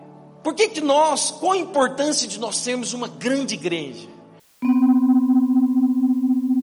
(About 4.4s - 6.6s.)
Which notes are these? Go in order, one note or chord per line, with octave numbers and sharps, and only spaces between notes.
B3 C4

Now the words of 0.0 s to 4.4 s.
por que, que nós, qual a importância de nós sermos uma grande igreja?